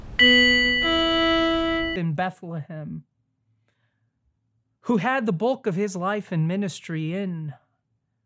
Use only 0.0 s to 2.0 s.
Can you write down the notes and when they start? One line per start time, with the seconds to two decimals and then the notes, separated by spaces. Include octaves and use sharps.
0.19 B3 B6 F#7
0.83 E4